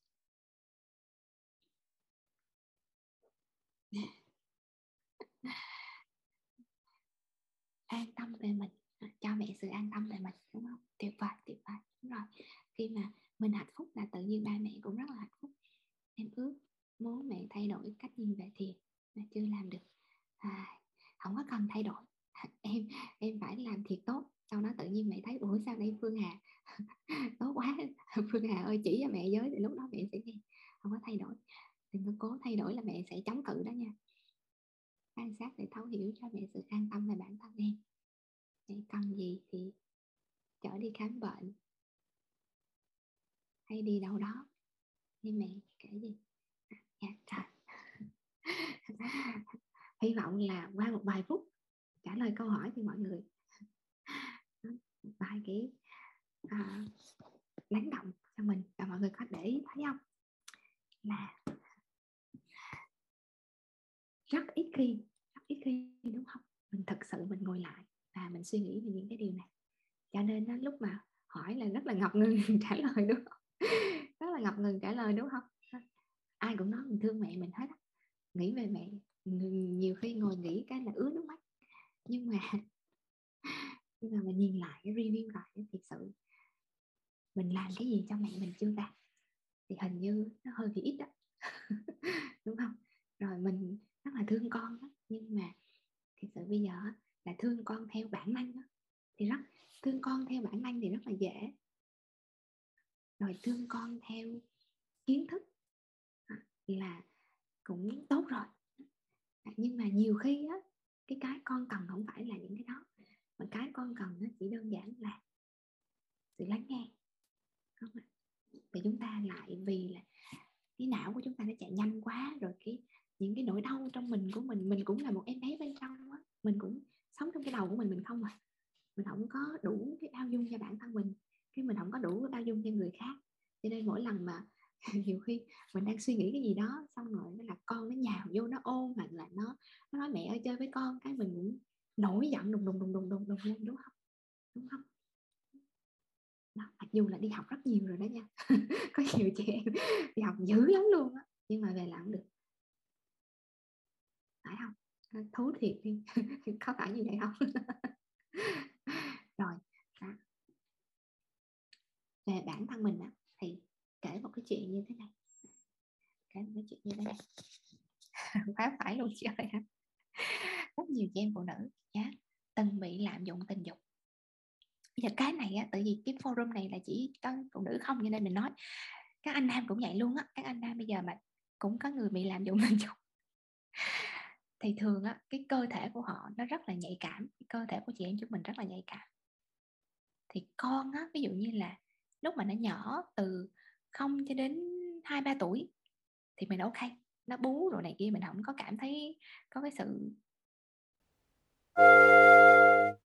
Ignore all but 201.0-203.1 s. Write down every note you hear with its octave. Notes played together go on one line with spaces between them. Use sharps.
G#2 A#4 F5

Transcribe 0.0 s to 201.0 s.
Dạ an tâm về mình cho mẹ sự an tâm về mình đúng không? Tuyệt vời tuyệt vời đúng rồi. Khi mà mình hạnh phúc là tự nhiên ba mẹ cũng rất là hạnh phúc. Em ước muốn mẹ thay đổi cách nhìn về thiền mà chưa làm được. À, không có cần thay đổi. Em em phải làm thiệt tốt sau đó tự nhiên mẹ thấy ủa sao đây Phương Hà? Tốt quá. Phương Hà ơi chỉ cho mẹ giới thì lúc đó mẹ sẽ nghe. Không có thay đổi. Đừng có cố thay đổi là mẹ sẽ chống cự đó nha quan sát để thấu hiểu cho mẹ sự an tâm về bản thân em. Mẹ cần gì thì chở đi khám bệnh. Hay đi đâu đó. Như mẹ kể gì? À, dạ trời. Hy vọng là qua một vài phút trả lời câu hỏi thì mọi người một vài cái à, lắng động cho mình. Và mọi người có để ý thấy không? Là rất ít khi rất ít khi đúng không? Mình thật sự mình ngồi lại và mình suy nghĩ về những cái điều này. Cho nên đó, lúc mà hỏi là rất là ngập ngừng trả lời đúng không? Rất là ngập ngừng trả lời đúng không? Ai cũng nói mình thương mẹ mình hết nghĩ về mẹ nhiều khi ngồi nghĩ cái là ướt nước mắt. Nhưng mà nhưng mà mình nhìn lại cái review lại thì sự mình làm cái gì cho mẹ mình chưa ta thì hình như nó hơi bị ít đó đúng không? Rồi mình rất là thương con đó. nhưng mà thực sự bây giờ là thương con theo bản năng đó. thì rất, thương con theo bản năng thì rất là dễ. Rồi thương con theo kiến thức. À, là cũng tốt rồi. À, nhưng mà nhiều khi á, cái cái con cần không phải là những cái đó. Mà cái con cần nó chỉ đơn giản là sự lắng nghe. Không ạ? Vì chúng ta lại vì là cái não của chúng ta nó chạy nhanh quá, rồi cái những cái nỗi đau trong mình của mình mình cũng là một em bé bên trong á mình cũng sống trong cái đầu của mình mình không à. Mình không có đủ cái bao dung cho bản thân mình cái mình không có đủ cái bao dung cho người khác. Cho nên mỗi lần mà nhiều khi mình đang suy nghĩ cái gì đó xong rồi nó là con nó nhào vô nó ôm hoặc là nó nó nói mẹ ơi chơi với con. Cái mình cũng nổi giận đùng đùng đùng đùng đùng đùng lên đúng không? Đúng không? Đó, mặc dù là đi học rất nhiều rồi đó nha. Có nhiều chị em đi học dữ lắm luôn á nhưng mà về làm được phải không? Ờ, thú thiệt đi. Có phải như vậy không? Rồi đó. về bản thân mình á, thì kể một cái chuyện như thế này. Kể một cái chuyện như thế này. Quá phải luôn chị ơi. Rất nhiều chị em phụ nữ nhá từng bị lạm dụng tình dục. Bây giờ cái này á tại vì cái forum này là chỉ có phụ nữ không cho nên mình nói. Các anh nam cũng vậy luôn á. Các anh nam bây giờ mà cũng có người bị lạm dụng tình dục thì thường á cái cơ thể của họ nó rất là nhạy cảm cái cơ thể của chị em chúng mình rất là nhạy cảm. Thì con á ví dụ như là lúc mà nó nhỏ từ 0 cho đến hai ba tuổi thì mình ok nó bú rồi này kia mình không có cảm thấy có cái sự